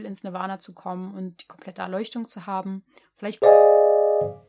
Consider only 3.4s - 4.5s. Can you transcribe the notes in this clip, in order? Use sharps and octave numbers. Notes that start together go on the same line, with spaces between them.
G#4 C5 D5 D#5 F5 G#5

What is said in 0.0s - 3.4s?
ins Nirvana zu kommen und die komplette Erleuchtung zu haben. Vielleicht